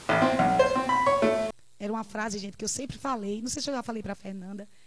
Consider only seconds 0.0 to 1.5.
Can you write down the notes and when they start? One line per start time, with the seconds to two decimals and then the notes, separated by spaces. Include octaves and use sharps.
0.09 A1
0.22 C4
0.39 B1
0.59 C5
0.75 C4
0.89 B5
1.06 C#5
1.22 A3